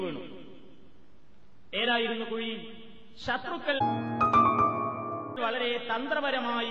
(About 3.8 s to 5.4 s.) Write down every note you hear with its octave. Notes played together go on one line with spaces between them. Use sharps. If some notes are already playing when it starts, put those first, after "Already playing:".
Already playing: A#2 A#3 D#4 G#5
D#6
D6
C#6
D6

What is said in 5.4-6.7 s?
വളരെ തന്ത്രപരമായി